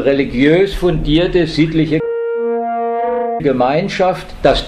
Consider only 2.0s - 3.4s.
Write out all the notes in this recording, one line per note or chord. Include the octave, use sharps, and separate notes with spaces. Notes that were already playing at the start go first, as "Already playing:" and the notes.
Already playing: A#4
A#3
B4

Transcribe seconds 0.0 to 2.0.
religiös fundierte sittliche